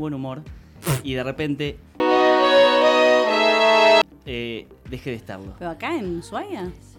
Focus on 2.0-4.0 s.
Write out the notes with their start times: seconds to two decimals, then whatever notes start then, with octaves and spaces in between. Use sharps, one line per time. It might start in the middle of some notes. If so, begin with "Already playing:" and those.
Already playing: B3 D#4 F#4
2.10 D#5
2.40 C#5
2.85 D#5
3.30 A3 D#4 G#4 E5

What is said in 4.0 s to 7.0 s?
eh, dejé de estarlo. Pero acá en Ushuaia.